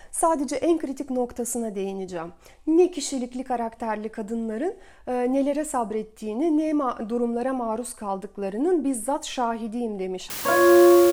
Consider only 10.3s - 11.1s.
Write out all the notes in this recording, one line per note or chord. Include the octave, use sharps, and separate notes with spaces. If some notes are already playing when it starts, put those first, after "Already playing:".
F4 C#5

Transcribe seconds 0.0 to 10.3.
Sadece en kritik noktasına değineceğim. Ne kişilikli karakterli kadınların e, nelere sabrettiğini, ne ma- durumlara maruz kaldıklarının bizzat şahidiyim demiş